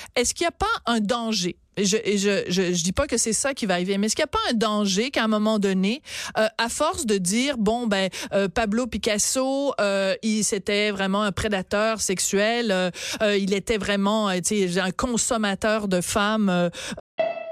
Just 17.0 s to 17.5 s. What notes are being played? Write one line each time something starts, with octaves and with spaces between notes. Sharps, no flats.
E5